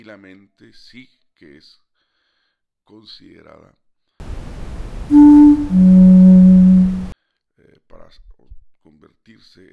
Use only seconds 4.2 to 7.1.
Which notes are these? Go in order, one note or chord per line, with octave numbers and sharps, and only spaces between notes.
D4
F#3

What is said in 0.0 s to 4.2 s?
la mente sí que es considerada